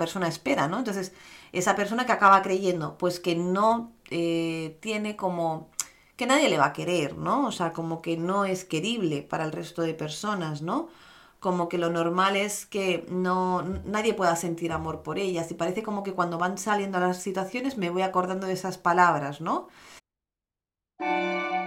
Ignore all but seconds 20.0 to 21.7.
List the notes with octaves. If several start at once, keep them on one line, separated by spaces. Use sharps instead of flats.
F#3 D#4 F4 D5 F#5 A5 D6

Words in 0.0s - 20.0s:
persona espera, ¿no? Entonces, esa persona que acaba creyendo, pues que no eh, tiene como que nadie le va a querer, ¿no? O sea, como que no es querible para el resto de personas, ¿no? Como que lo normal es que no nadie pueda sentir amor por ellas y parece como que cuando van saliendo las situaciones me voy acordando de esas palabras, ¿no?